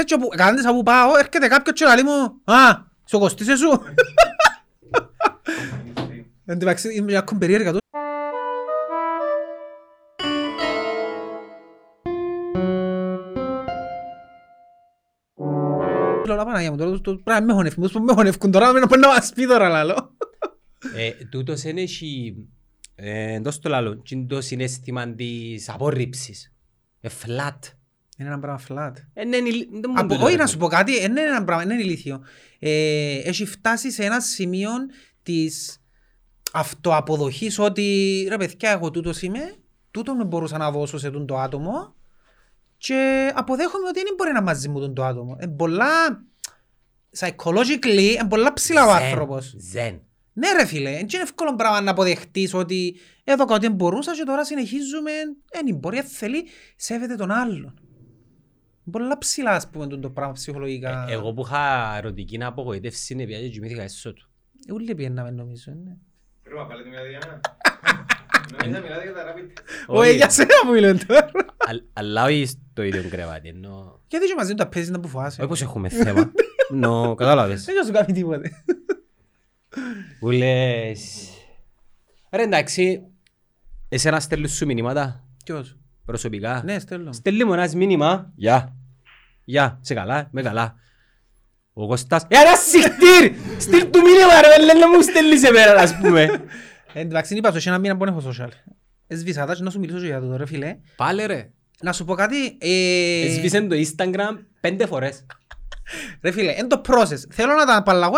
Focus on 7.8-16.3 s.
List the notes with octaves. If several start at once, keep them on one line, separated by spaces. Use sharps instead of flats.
D4
B4
D#5
E4
D5
D4 F#4
A2 B5
E3 G#3 A3 D#4 D#5 E5
F5
E3
F4
F#3
C4
F5
F#2 D3
C2 F2